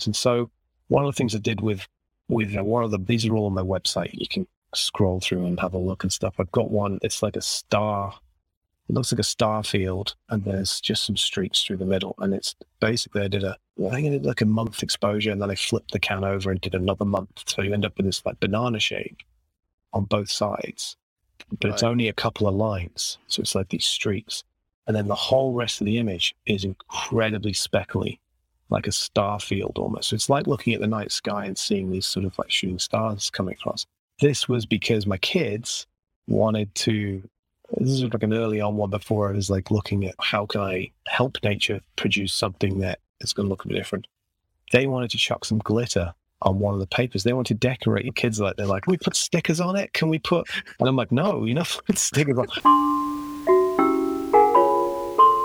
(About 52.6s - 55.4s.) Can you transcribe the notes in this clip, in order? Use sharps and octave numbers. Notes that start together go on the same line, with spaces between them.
D4 C6 D6
F#4 E5
C#4 E4 G4 G5 E6
G#4 A#4 F5 F#5 G#5
F4 C#5 B5
A4 C6